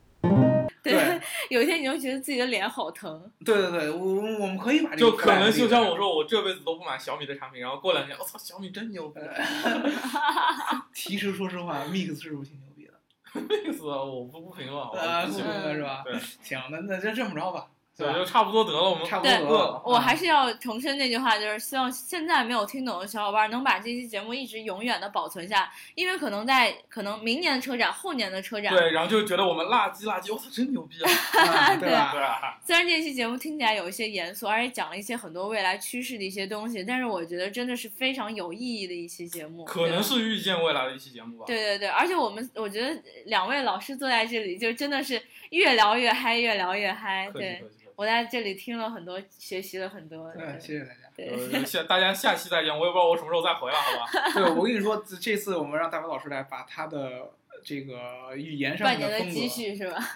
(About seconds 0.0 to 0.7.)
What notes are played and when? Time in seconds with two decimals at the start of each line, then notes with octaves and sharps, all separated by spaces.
0.24 F3
0.30 G3
0.36 C3
0.42 D#4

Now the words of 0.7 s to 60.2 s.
对有一天你就觉得自己的脸好疼，对对对，我我我们可以把这个就可能就像我说。我这辈子都不买小米的产品，然后过两天，我操，小米真牛逼 其实说实话，Mix 是不是挺牛 逼的？，Mix 啊我不不评论，好吧呃，不不行评论是吧？对行，那那就这么着吧，对，就差不多得了，我们差不多了。我还是是要重申那句话，就是希望现在没有听懂的小伙伴能把这期节目一直永远的保存下，因为可能在可能明年的车展、后年的车展，对，然后就觉得我们垃圾垃圾，我操，真牛逼啊！啊对吧？对啊，虽然这期节目听起来有一些严肃，而且讲了一些很多未来趋势的一些东西，但是我觉得真的是非常有意义的一期节目。可能是预见未来的一期节目吧。对对对，而且我们我觉得两位老师坐在这里，就真的是越聊越嗨，越聊越嗨。对客气。我在这里听了很多，学习了很多。对，谢谢大家。下大家下期再见，我也不知道我什么时候再回来，好吧？对，我跟你说，这这次我们让大白老师来把他的这个语言上半面风格年的积，蓄是吧？